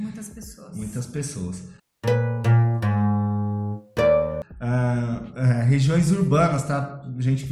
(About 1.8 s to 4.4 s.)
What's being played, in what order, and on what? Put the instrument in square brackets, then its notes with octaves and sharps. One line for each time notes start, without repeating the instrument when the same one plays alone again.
[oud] A#2 B4
A#2
G#2
D#2 D5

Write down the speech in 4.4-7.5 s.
Ah, ah, regiões urbanas, tá? Gente que